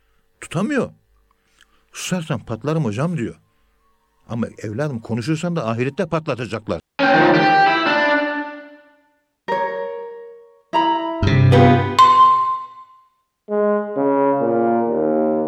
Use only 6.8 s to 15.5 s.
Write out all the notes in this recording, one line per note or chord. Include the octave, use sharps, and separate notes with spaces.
C#4 G5
D#3 F3
G4
E4
D4
A#4 C#5
E4 A#5 B5
G2 C3
B3 F4 G4 G#4 B4
C6
G#3
C#3
A#2
D#2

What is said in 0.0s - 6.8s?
tutamıyor. Susarsan patlarım hocam diyor. Ama evladım konuşursan da ahirette patlatacaklar